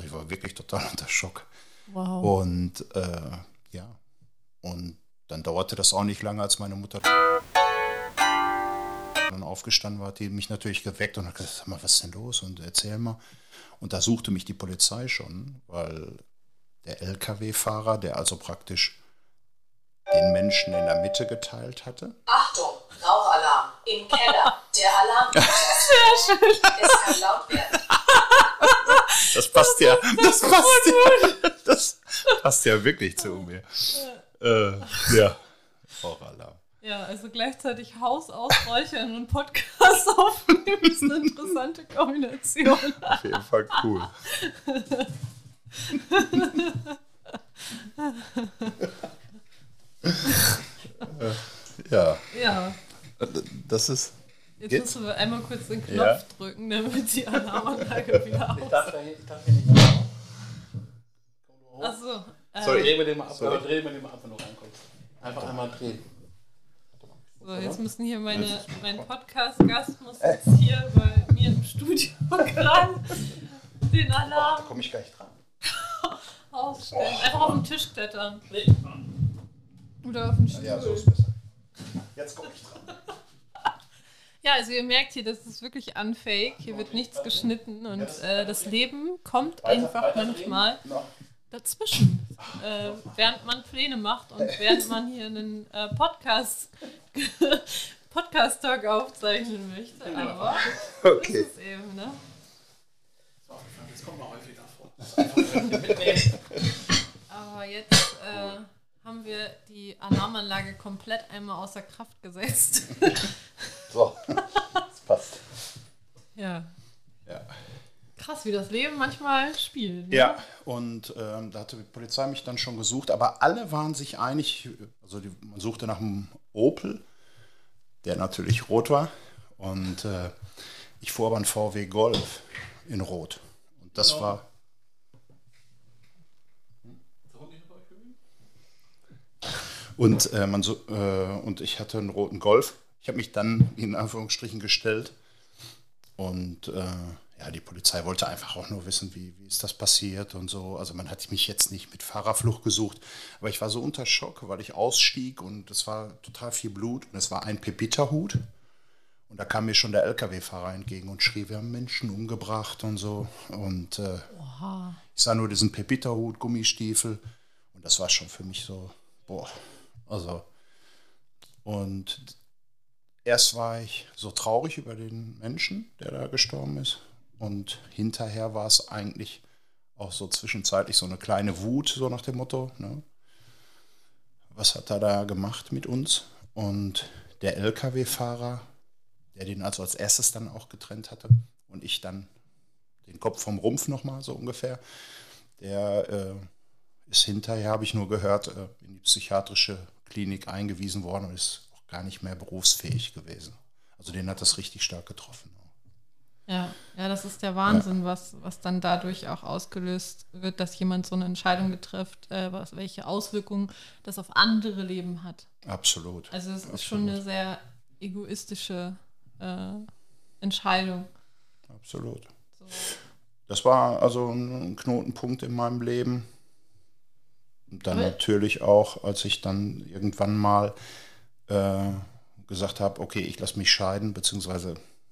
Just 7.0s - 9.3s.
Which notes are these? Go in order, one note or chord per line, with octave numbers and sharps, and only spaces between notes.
B3 E4 B4 F6
A4 B4 C#5 F#5
D4 F4 G4 B5
D#4 D5